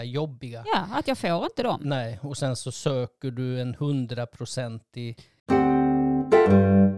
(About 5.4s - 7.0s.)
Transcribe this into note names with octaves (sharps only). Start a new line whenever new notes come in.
D2 C4 G4 F#5
F4 F#4 A4 E5 F#5 G5
G2 G3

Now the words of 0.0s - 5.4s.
jobbiga. ja, att jag får inte dem. Nej, och sen så söker du en hundraprocentig